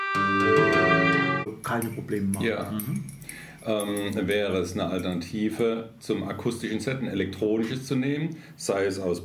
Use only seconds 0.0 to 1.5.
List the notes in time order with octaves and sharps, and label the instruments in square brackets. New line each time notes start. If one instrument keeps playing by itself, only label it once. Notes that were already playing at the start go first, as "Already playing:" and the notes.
Already playing: [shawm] G4
[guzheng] G2
A2
E2 E3
F#2 F#3
C#3